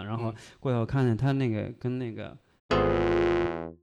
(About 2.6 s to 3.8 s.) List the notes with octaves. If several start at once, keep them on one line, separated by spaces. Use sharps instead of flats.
G#1 E2 B3 F4 G#4 A4 C5 E5